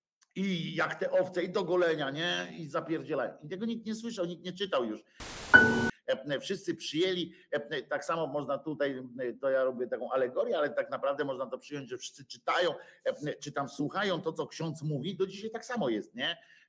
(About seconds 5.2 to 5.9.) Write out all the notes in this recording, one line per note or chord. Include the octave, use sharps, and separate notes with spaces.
F#6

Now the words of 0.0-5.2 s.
i jak te owce i do golenia, nie? I zapierdzielają. I tego nikt nie słyszał, nikt nie czytał już.